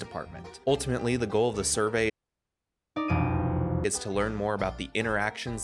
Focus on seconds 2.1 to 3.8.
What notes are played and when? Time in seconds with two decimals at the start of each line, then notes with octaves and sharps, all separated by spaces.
2.96 D#4 D5
3.08 E1 C2 F2 D7 D#7